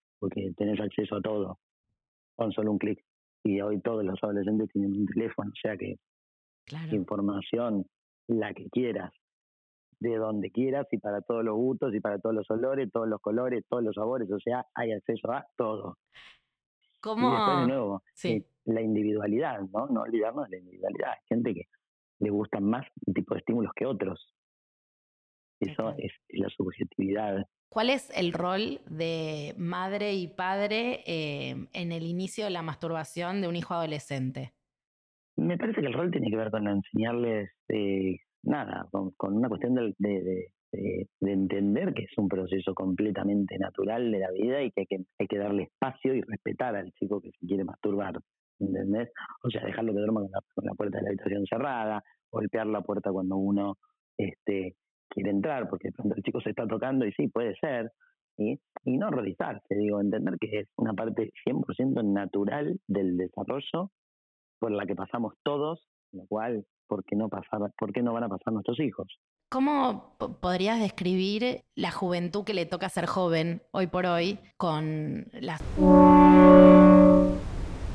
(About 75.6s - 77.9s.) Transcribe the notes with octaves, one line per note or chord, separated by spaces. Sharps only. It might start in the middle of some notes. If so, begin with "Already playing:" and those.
F#3 D4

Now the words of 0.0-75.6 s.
porque tenés acceso a todo con solo un clic. Y hoy todos los adolescentes tienen un teléfono, o sea que información, la que quieras, de donde quieras y para todos los gustos y para todos los olores, todos los colores, todos los sabores, o sea, hay acceso a todo. ¿Cómo? Y después de nuevo, eh, la individualidad, ¿no? No olvidarnos de la individualidad. Hay gente que le gustan más un tipo de estímulos que otros. Eso es, la subjetividad. ¿Cuál es el rol de madre y padre eh, en el inicio de la masturbación de un hijo adolescente? Me parece que el rol tiene que ver con enseñarles eh, nada, con, una cuestión de, de, entender que es un proceso completamente natural de la vida y que hay, que hay que darle espacio y respetar al chico que se quiere masturbar, ¿entendés? O sea, dejarlo que duerma con la, puerta de la habitación cerrada, golpear la puerta cuando uno este, quiere entrar, porque de el chico se está tocando y sí, puede ser, y no horrorizarse, digo, entender que es una parte 100% natural del desarrollo por la que pasamos todos, lo cual ¿por qué no, pasar, ¿por qué no van a pasar nuestros hijos? ¿Cómo podrías describir la juventud que le toca ser joven hoy por hoy, con la